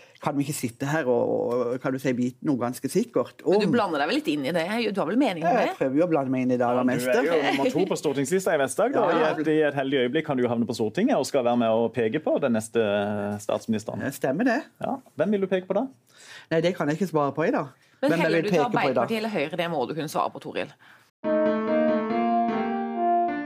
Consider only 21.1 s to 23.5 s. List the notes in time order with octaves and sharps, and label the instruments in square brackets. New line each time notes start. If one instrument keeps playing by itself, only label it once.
[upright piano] A3 [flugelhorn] D#4
[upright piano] A3
[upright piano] A#3 [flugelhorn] D#4
[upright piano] A3
[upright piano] A#3 [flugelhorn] F4
[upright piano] A3
[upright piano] A#3 [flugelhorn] G4
[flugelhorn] F4
[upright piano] D4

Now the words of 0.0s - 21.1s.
kan vi ikke sitte her og kan du si, vite noe ganske sikkert om. Men Du blander deg vel litt inn i det? Du har vel mening om det? Jeg prøver jo å blande meg inn i det aller meste. Du er jo nummer to på stortingslista i Vest-Agder. Ja. I, I, et heldig øyeblikk kan du jo havne på Stortinget og skal være med å peke på den neste statsministeren. Det Stemmer det. Ja. Hvem vil du peke på da? Nei, Det kan jeg ikke svare på i dag. Men heller du til Arbeiderpartiet eller Høyre, det må du kunne svare på, Toril.